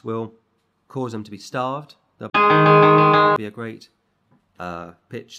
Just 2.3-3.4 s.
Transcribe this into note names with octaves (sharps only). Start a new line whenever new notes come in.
G#3 G#4
D#3
G#3
D#3
G#3
G#3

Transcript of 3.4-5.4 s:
be a great uh, pitch